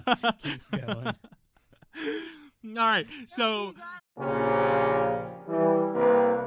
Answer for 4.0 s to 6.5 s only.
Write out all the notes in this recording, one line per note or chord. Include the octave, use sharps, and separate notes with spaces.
A#1 A#2 C#3 F3 C#4 G4
E3 G3
C2 A#3 C4 B4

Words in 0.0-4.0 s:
keeps going. All right, so you guys,